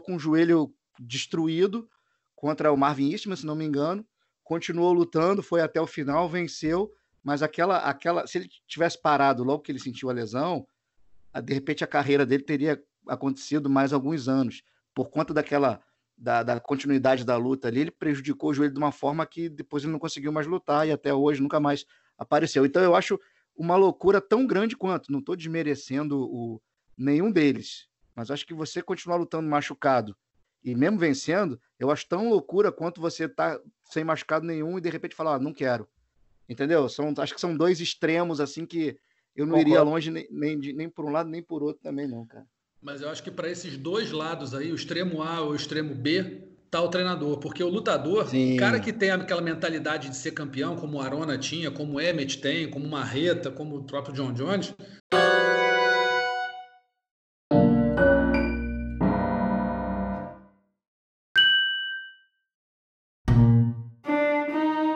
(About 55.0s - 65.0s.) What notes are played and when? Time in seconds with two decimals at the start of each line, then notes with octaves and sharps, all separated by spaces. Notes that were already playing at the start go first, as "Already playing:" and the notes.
55.12 F3 G3 F#4 B4 F#5 G#6
57.51 B1 D3 A#3 D4
57.97 F2 C#4 F#6
58.34 D7
59.01 F#1 G2
61.36 G6 F#7
63.28 A#2
64.06 D4
64.50 D#4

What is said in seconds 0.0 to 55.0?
com o joelho destruído contra o Marvin Eastman, se não me engano, continuou lutando, foi até o final, venceu, mas aquela, aquela, se ele tivesse parado logo que ele sentiu a lesão, de repente a carreira dele teria acontecido mais alguns anos. Por conta daquela da, da, continuidade da luta ali, ele prejudicou o joelho de uma forma que depois ele não conseguiu mais lutar e até hoje nunca mais apareceu. Então eu acho uma loucura tão grande quanto. Não estou desmerecendo o, nenhum deles, mas acho que você continuar lutando machucado e mesmo vencendo, eu acho tão loucura quanto você tá sem machucado nenhum e de repente falar, ah, não quero. Entendeu? São, acho que são dois extremos assim que eu não Concordo. iria longe nem, nem, nem por um lado nem por outro também, não, cara. Mas eu acho que para esses dois lados aí, o extremo A ou o extremo B, tá o treinador. Porque o lutador, Sim. o cara que tem aquela mentalidade de ser campeão, como o Arona tinha, como o Emmett tem, como o Marreta, como o próprio John Jones,